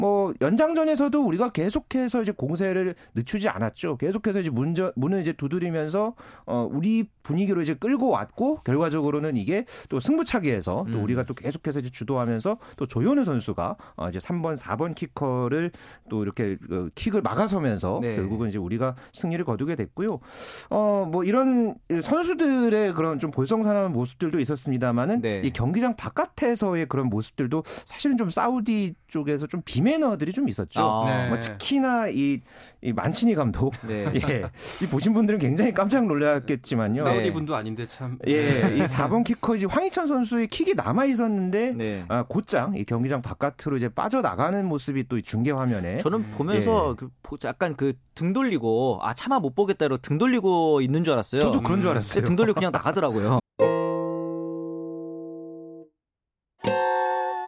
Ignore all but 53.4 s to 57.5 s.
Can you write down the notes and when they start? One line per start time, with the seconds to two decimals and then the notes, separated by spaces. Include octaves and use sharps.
53.59 E3 A#4 C5
56.64 F#4 C5 A5 A#5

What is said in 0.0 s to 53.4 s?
뭐 연장전에서도 우리가 계속해서 이제 공세를 늦추지 않았죠. 계속해서 이제 문저, 문을 이제 두드리면서 어 우리 분위기로 이제 끌고 왔고 결과적으로는 이게 또 승부차기에서 또 음. 우리가 또 계속해서 이제 주도하면서 또 조현우 선수가 어 이제 3번 4번 키커를 또 이렇게 그 킥을 막아서면서 네. 결국은 이제 우리가 승리를 거두게 됐고요. 어 뭐 이런 선수들의 그런 좀 볼성사나운 모습들도 있었습니다만은 네. 이 경기장 바깥에서의 그런 모습들도 사실은 좀 사우디 쪽에서 좀 비매너들이 좀 있었죠. 아, 네. 뭐 특히나 이, 이 만치니 감독, 네. 예, 이 보신 분들은 굉장히 깜짝 놀랐겠지만요. 사우디 분도 아닌데 참. 예, 이 4번 키커지 황희찬 선수의 킥이 남아 있었는데 네. 아, 곧장 이 경기장 바깥으로 이제 빠져 나가는 모습이 또 중계 화면에 저는 보면서 예. 그 약간 그 등 돌리고 아 차마 못 보겠다로 등 돌리고 있는 줄 알았어요. 저도 그런 줄 알았어요. 등 돌리고 그냥 나가더라고요.